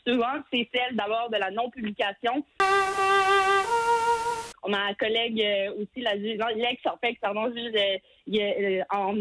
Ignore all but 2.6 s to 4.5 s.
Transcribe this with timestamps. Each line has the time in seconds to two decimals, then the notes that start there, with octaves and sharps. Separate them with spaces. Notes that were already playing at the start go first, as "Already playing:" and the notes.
Already playing: G4
2.95 G4
3.67 A#4